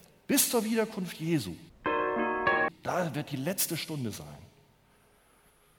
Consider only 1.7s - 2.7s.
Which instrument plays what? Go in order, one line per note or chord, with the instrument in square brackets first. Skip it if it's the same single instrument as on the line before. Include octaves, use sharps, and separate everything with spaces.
[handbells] D#4 F#4 A#4 D5 [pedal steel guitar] C5
[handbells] A#3 D#4 F#4
[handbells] F4 A#4 D#5 G5 [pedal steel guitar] C#5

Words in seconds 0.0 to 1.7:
Bis zur Wiederkunft Jesu.